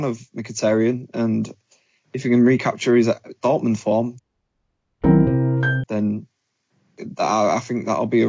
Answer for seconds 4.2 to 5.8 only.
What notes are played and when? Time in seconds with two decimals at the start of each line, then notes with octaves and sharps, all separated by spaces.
5.04 B1 D#3 F#3 C4 E4 A#4
5.27 C3
5.63 G6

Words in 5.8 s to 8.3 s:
then that, I think that'll be a